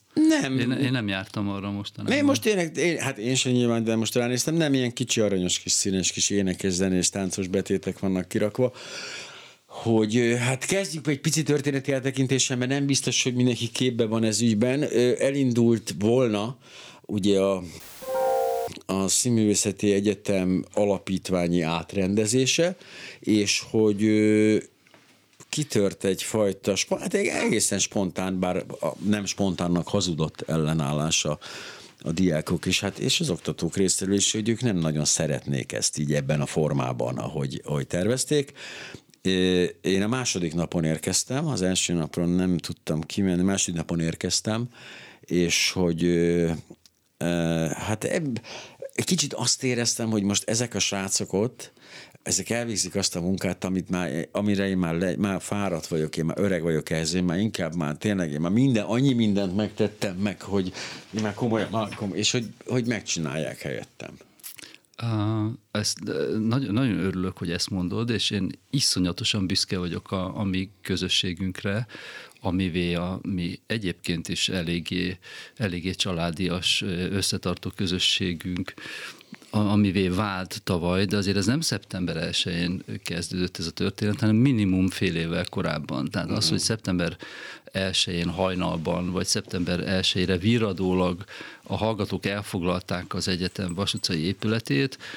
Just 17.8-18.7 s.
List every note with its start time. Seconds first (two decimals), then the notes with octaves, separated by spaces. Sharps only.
18.02 C5
18.08 G4
18.14 A#4
18.21 F#5
18.27 F5